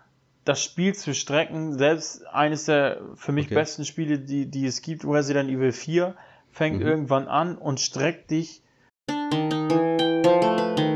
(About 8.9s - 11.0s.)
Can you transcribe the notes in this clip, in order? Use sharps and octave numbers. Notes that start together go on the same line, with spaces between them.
D4
D#3
D#4
E3
G5
F3
A3
B4
D#3